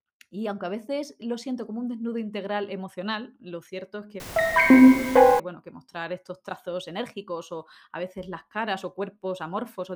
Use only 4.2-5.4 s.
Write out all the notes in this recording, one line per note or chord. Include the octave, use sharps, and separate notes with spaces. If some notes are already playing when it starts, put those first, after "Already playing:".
E5 A#6
B5 G6 C7 C#7
C4
B4 C5 G5 G#5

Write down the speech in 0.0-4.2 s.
y aunque a veces lo siento como un desnudo integral emocional, lo cierto es que,